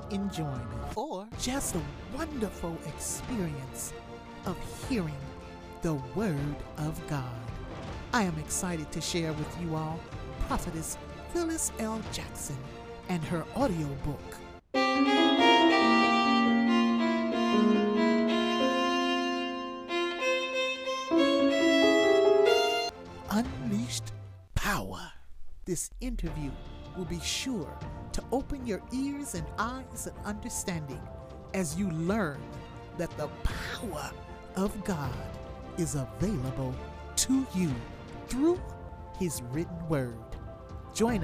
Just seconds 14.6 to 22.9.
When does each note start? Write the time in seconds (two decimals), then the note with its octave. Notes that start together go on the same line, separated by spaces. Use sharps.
14.74 C4 G4
14.95 C#4
15.06 G#4
15.17 E4
15.38 F4 A#4
15.60 E4
15.70 G4
15.81 A#3
16.03 A#3
16.25 C#4
16.46 A#3
16.67 F4
16.99 E4
17.32 A#3 F4
17.53 G#3
17.74 A#3
17.96 E4
18.28 F4
18.60 C4
19.89 F4
20.20 C5
20.54 C5
20.85 C5
21.11 E4
21.17 C#4 C#5
21.39 C#4
21.49 E5
21.60 E4
21.82 G#4
22.03 G4
22.25 G#4
22.46 A#4 F5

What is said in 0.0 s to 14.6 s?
enjoyment, or just a wonderful experience of hearing the Word of God. I am excited to share with you all Prophetess Phyllis L. Jackson and her audiobook,